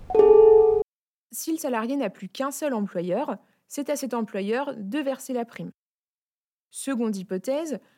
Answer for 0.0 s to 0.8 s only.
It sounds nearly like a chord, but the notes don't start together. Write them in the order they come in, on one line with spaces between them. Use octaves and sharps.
F#5 A4 G#4